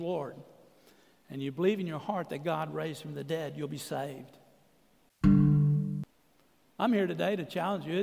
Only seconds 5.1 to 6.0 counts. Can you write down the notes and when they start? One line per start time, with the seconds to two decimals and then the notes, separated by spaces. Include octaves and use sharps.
5.24 D3 G3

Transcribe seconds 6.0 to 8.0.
I'm here today to challenge you.